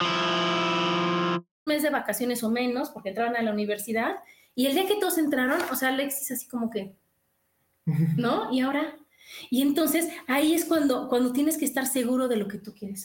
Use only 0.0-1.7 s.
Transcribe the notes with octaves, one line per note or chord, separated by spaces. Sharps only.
F3 E4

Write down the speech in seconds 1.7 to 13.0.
mes de vacaciones o menos porque entraron a la universidad y el día que todos entraron, o sea, Alexis así como que, ¿no? Y ahora... Y entonces ahí es cuando, cuando tienes que estar seguro de lo que tú quieres